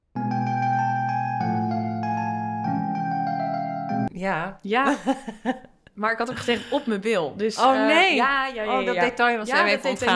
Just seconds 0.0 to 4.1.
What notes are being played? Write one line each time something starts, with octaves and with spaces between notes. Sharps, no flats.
B2 G#3 B3 G#5
G5
G5
G5
A5
G#5
A2 F3 A3 F#5
F5
G#5
A5
C3 E3 G#3 C#4 G5
G5
F#5
F5
E5
F5
B2 G#3 C4 G5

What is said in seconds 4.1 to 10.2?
Ja. Ja. Maar ik had ook gezegd op mijn bil. Dus, oh nee. Uh, ja, ja, ja, oh, dat detail was ja, even ontgaan.